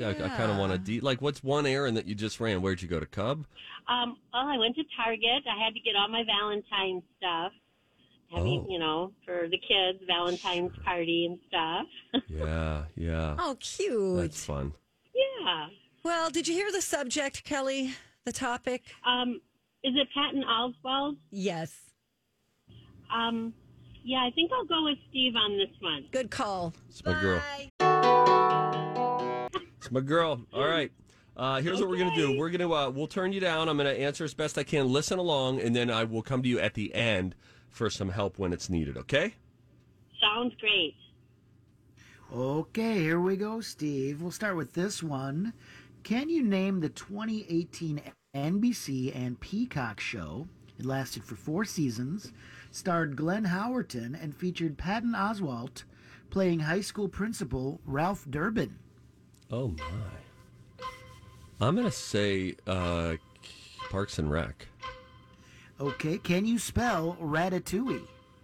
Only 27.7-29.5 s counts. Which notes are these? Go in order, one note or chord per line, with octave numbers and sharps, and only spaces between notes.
D#3 F#4 A4
B3 G4 B4
G3 F#4 A4
D#3
D#3
B3
B2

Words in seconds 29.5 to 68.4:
It's my girl. All right. Uh, here's what we're gonna do. We're gonna uh, we'll turn you down. I'm gonna answer as best I can. Listen along, and then I will come to you at the end for some help when it's needed. Okay? Sounds great. Okay, here we go, Steve. We'll start with this one. Can you name the 2018 NBC and Peacock show? It lasted for four seasons, starred Glenn Howerton, and featured Patton Oswalt playing high school principal Ralph Durbin. Oh my. I'm gonna say uh, Parks and Rec. Okay, can you spell Ratatouille?